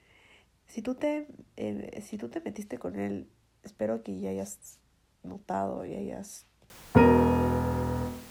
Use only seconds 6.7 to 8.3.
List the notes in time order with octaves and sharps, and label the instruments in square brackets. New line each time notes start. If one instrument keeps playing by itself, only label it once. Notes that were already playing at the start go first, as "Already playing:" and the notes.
[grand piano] E1 B2 A#4 D#7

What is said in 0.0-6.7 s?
si tú te, eh, si tú te metiste con él, espero que ya hayas notado y hayas